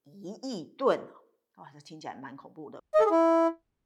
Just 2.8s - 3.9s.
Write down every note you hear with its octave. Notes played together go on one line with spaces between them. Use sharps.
D#5
A4
G#4
E4